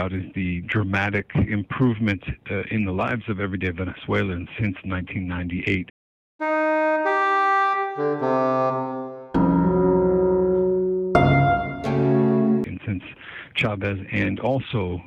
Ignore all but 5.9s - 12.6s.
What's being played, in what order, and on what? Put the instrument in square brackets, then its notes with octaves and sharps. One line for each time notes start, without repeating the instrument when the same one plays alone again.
[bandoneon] D#4
G4
D3
C3
[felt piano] C2 F2 [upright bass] C#4
[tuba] F#3
[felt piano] G1 [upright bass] C#2 [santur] F5
[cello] C#3 F#4 [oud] A3 C#4 G4